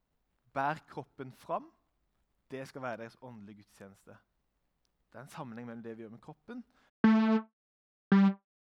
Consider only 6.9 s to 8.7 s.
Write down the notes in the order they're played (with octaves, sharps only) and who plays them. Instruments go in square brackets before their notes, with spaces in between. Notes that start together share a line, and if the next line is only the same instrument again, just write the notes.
[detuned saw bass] A3
G3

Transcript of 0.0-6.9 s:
Bær kroppen fram. Det skal være deres åndelige gudstjeneste. Det er en sammenheng mellom det vi gjør med kroppen,